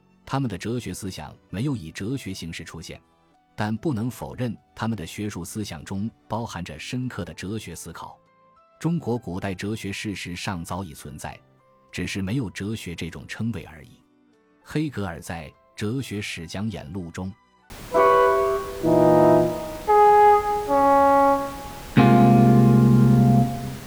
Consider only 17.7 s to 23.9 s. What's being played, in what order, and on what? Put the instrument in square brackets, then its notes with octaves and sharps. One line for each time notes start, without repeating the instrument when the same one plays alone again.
[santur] E4 G4 C#5 [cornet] B4
[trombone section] A#2 E3 D#4 E4
[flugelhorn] G#4
C#4
[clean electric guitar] C2 C3 G#3 A#3 F4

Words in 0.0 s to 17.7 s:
他们的哲学思想没有以哲学形式出现。但不能否认，他们的学术思想中包含着深刻的哲学思考。中国古代哲学事实上早已存在，只是没有哲学这种称谓而已。黑格尔在《哲学史讲演录》中，